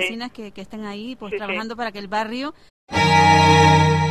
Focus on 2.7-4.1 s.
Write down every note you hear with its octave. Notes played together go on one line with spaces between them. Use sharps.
F#2 D#3 A#4 G#5 B6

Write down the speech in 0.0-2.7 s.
vecinas que, que estén ahí pues Sí, trabajando para que el barrio